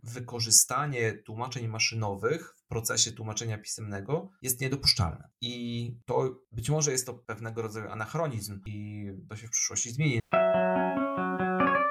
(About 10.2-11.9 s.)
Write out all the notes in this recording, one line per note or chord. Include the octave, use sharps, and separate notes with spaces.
F#3 E5
F#3
C#4
C#4
F#3
F#3
C#4 D5
C#5
D5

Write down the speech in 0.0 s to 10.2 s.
wykorzystanie tłumaczeń maszynowych procesie tłumaczenia pisemnego jest niedopuszczalne. I to być może jest to pewnego rodzaju anachronizm i to się w przyszłości zmieni,